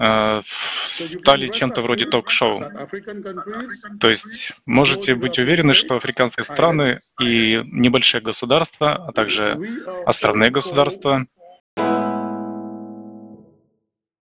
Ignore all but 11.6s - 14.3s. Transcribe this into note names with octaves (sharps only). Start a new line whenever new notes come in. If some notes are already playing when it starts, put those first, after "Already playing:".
A2 G#3 B3 E4 B4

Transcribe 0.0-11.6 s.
стали чем-то вроде ток-шоу. То есть можете быть уверены, что африканские страны и небольшие государства, а также островные государства,